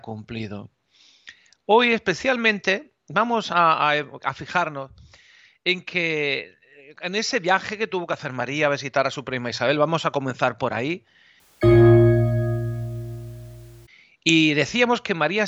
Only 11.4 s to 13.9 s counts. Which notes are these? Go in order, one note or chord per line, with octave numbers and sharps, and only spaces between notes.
A1 A#2 F4 D#5 G#6 C#7